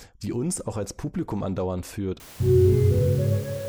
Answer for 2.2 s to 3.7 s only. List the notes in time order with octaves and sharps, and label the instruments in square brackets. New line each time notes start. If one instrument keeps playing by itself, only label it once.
[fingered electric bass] F#2 B2 [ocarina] F#4
[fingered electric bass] G#2
[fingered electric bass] F#2 B2 [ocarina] G#4
[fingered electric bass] G#2 C#3 [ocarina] B4
[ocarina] C#5
C#5
C#5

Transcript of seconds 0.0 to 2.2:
die uns auch als Publikum andauernd führt.